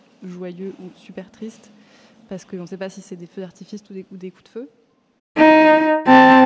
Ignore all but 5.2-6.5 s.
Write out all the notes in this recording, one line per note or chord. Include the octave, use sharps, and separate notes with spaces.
D#4
C4 A5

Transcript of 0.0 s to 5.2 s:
joyeux ou super triste parce qu'on ne sait pas si c'est des feux d'artifice ou des, ou des coups de feu.